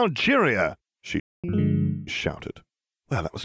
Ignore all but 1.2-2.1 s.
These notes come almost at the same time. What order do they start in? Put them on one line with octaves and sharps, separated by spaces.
F3 G2 G#3 D3